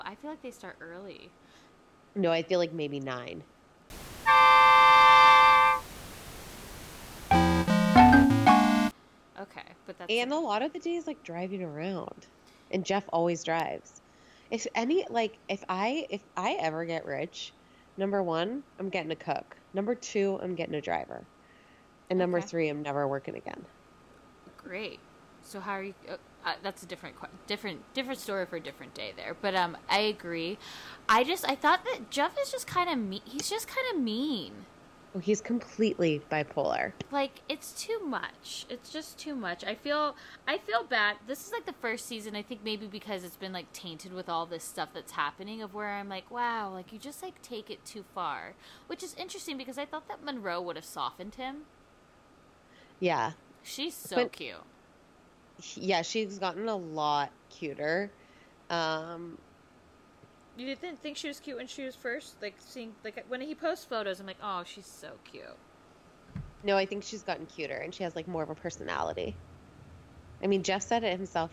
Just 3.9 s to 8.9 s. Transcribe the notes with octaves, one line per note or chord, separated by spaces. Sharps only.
C5 A5 D6
E2 F3 E4 G5
F3 G#3
A1 F#2 B3 F#5 A5
C#4 G6
A2
G#3 A#3 D4 F#5 G#5 C#6